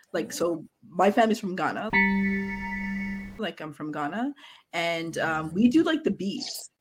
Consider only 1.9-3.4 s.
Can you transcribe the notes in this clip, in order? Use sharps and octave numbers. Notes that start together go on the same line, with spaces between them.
G3 A#5 A6 B6 C#7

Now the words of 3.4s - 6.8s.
Like I'm from Ghana, and um, we do like the beads.